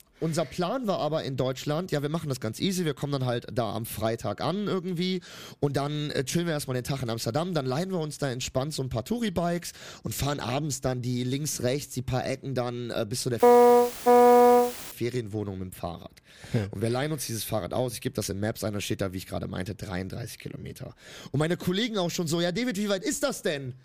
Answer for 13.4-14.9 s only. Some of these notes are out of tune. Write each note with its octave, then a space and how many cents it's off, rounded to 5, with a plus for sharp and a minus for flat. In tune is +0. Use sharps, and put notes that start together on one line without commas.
B3 -35
B3 -25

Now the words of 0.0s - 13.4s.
Unser Plan war aber in Deutschland, ja, wir machen das ganz easy, wir kommen dann halt da am Freitag an irgendwie und dann äh, chillen wir erstmal den Tag in Amsterdam, dann leihen wir uns da entspannt so ein paar Touri-Bikes und fahren abends dann die links, rechts, die paar Ecken dann äh, bis zu der